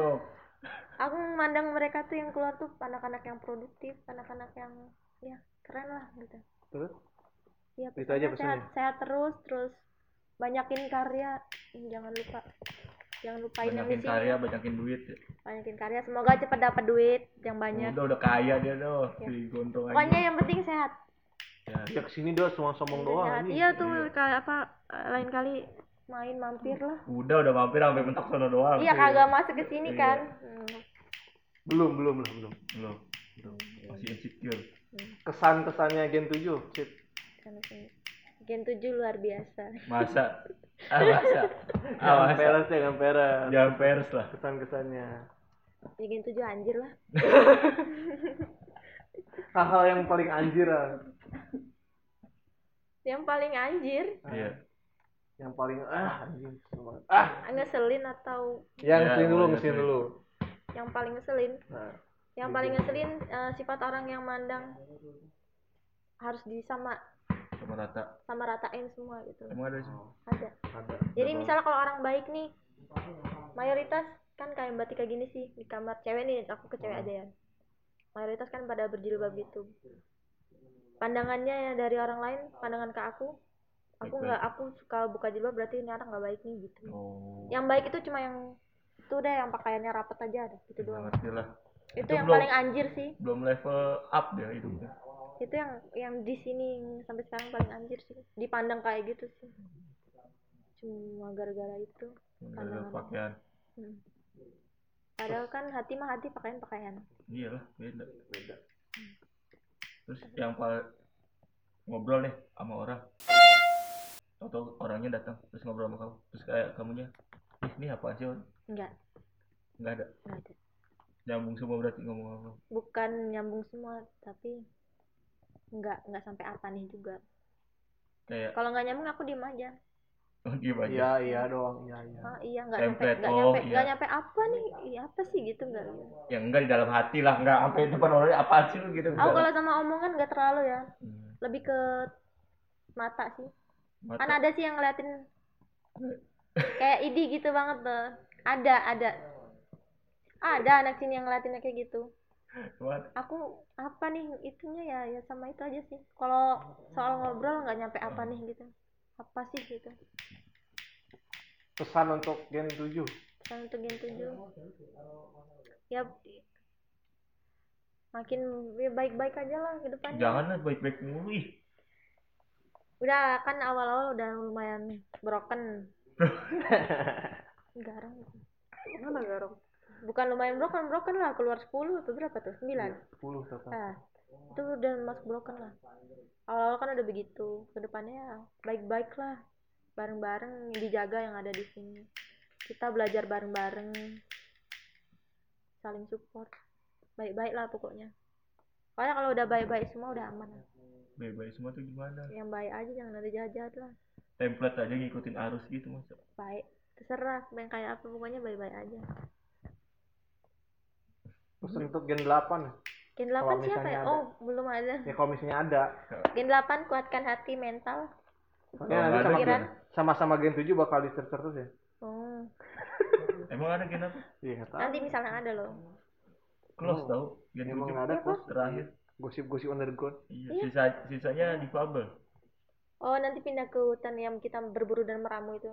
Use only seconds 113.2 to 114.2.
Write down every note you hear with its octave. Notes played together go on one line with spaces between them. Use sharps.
F5